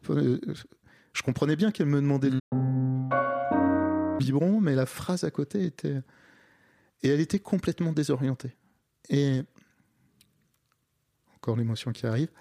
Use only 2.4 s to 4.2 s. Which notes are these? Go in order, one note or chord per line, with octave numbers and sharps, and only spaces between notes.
C3
C#5 F5 C#6 F#6
F#2 D#4 D#5